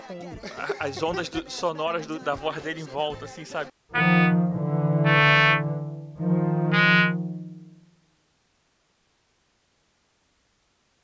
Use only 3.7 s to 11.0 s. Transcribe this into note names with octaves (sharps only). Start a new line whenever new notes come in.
D#3 F3 B3
D3 E3
A3
D#3 F3
G#3